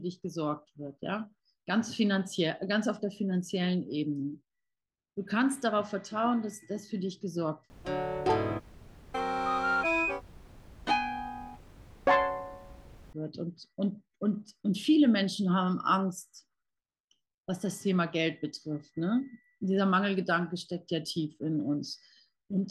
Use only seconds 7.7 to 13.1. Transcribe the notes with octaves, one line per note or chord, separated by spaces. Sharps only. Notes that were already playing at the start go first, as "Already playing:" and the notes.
D3 F#3
G#2 B2 E4 F#4 A4
F#3 C4 A#4
D#6
F6
E4 D#7
B3 C#4 G4
B3 D4 G5 G#5
C#5 F#5 A5 C6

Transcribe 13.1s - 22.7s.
wird. Und, und, und, und viele Menschen haben Angst, was das Thema Geld betrifft. Ne? Dieser Mangelgedanke steckt ja tief in uns. Und